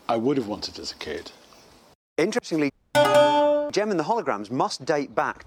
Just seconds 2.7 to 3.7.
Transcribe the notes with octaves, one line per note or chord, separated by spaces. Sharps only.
D4
G#4
D4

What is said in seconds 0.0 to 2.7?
I would have wanted as a kid. Interestingly,